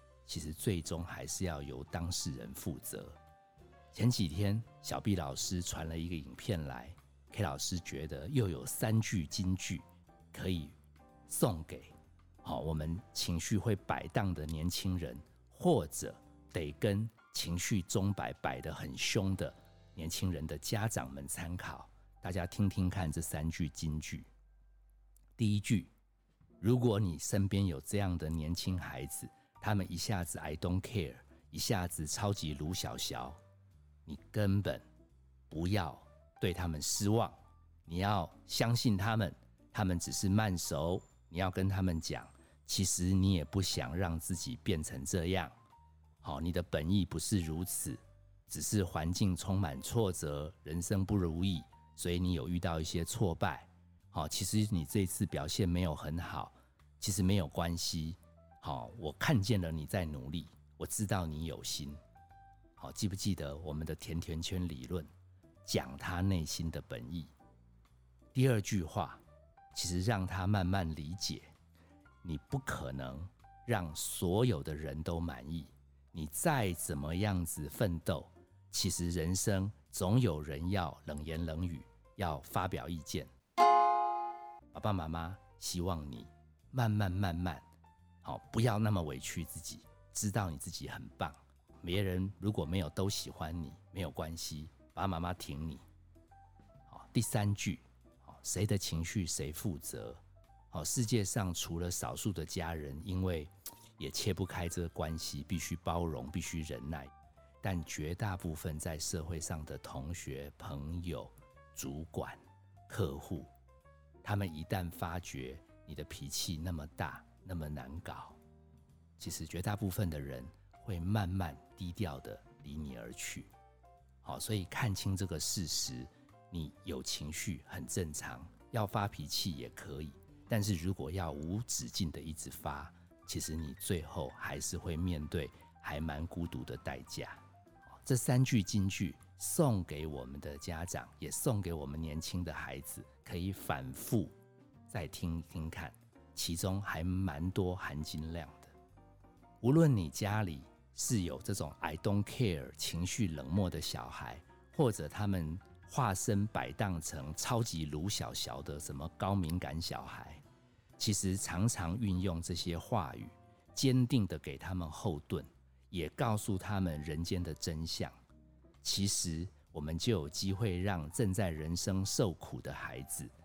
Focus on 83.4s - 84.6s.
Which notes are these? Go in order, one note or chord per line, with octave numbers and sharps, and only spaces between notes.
F4 G#4 F#5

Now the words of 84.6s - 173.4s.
爸爸妈妈希望你慢慢慢慢，好，不要那么委屈自己，知道你自己很棒。别人如果没有都喜欢你，没有关系，爸爸妈妈挺你。好，第三句。谁的情绪谁负责？好，世界上除了少数的家人，因为也切不开这个关系，必须包容，必须忍耐。但绝大部分在社会上的同学、朋友、主管、客户，他们一旦发觉你的脾气那么大、那么难搞，其实绝大部分的人会慢慢低调的离你而去。好，所以看清这个事实。你有情绪很正常，要发脾气也可以，但是如果要无止境的一直发，其实你最后还是会面对还蛮孤独的代价。这三句金句送给我们的家长，也送给我们年轻的孩子，可以反复再听一听看，其中还蛮多含金量的。无论你家里是有 这种 I don't care 情绪冷漠的小孩，或者他们。化身摆荡成超级卢小小的什么高敏感小孩，其实常常运用这些话语，坚定的给他们后盾，也告诉他们人间的真相。其实我们就有机会让正在人生受苦的孩子，